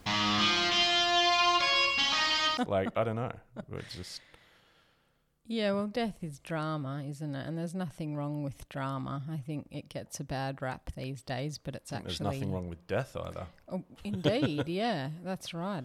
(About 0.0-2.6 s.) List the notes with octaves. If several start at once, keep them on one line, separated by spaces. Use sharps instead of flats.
G#2
F3
F4
C#5
C#4
D#4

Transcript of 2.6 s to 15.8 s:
like I don't know. It's just Yeah, well, death is drama, isn't it? And there's nothing wrong with drama. I think it gets a bad rap these days, but it's actually. there's nothing wrong with death either. Oh, indeed, yeah, that's right.